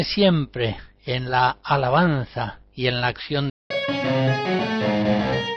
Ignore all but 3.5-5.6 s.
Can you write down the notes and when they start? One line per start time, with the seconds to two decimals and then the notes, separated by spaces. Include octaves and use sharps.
3.71 C#5
3.89 C#4
4.04 C3
4.27 G#4
4.45 F#3
4.60 A3
4.81 G#2
5.05 G#2
5.19 C2
5.32 A#4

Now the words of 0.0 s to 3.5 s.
siempre en la alabanza y en la acción